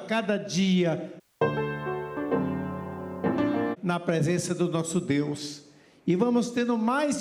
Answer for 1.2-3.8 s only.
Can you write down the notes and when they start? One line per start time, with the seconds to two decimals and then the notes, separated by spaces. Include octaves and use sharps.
1.41 D2 D3 C5
1.57 A4
1.86 F#4
2.17 D4
2.31 F#1 F#2 D3 C4
3.23 A#1 A2 C4
3.38 D4
3.54 A#3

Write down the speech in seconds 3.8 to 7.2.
na presença do nosso Deus e vamos tendo mais